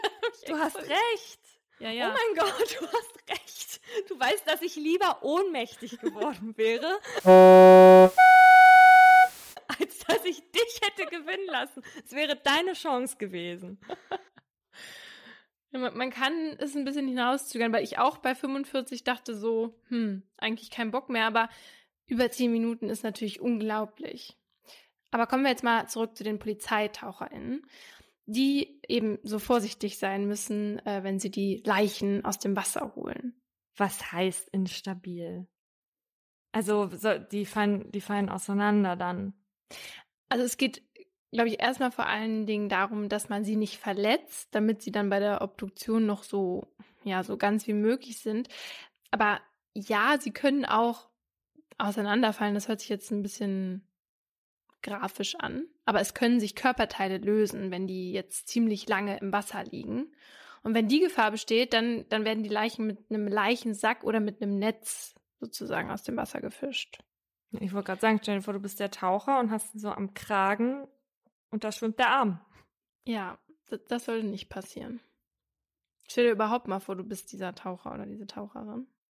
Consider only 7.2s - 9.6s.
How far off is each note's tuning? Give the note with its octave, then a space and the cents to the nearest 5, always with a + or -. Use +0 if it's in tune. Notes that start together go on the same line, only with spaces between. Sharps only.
F#3 +10
F#5 +5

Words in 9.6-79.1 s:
als dass ich dich hätte gewinnen lassen. Es wäre deine Chance gewesen. Man kann es ein bisschen hinauszögern, weil ich auch bei 45 dachte so, hm, eigentlich kein Bock mehr, aber über 10 Minuten ist natürlich unglaublich. Aber kommen wir jetzt mal zurück zu den PolizeitaucherInnen, die eben so vorsichtig sein müssen, äh, wenn sie die Leichen aus dem Wasser holen. Was heißt instabil? Also so, die fallen, die fallen auseinander dann. Also es geht glaube ich, erstmal vor allen Dingen darum, dass man sie nicht verletzt, damit sie dann bei der Obduktion noch so, ja, so ganz wie möglich sind. Aber ja, sie können auch auseinanderfallen. Das hört sich jetzt ein bisschen grafisch an. Aber es können sich Körperteile lösen, wenn die jetzt ziemlich lange im Wasser liegen. Und wenn die Gefahr besteht, dann, dann werden die Leichen mit einem Leichensack oder mit einem Netz sozusagen aus dem Wasser gefischt. Ich wollte gerade sagen, stell dir vor, du bist der Taucher und hast so am Kragen und da schwimmt der Arm. Ja, das, das sollte nicht passieren. Stell dir überhaupt mal vor, du bist dieser Taucher oder diese Taucherin.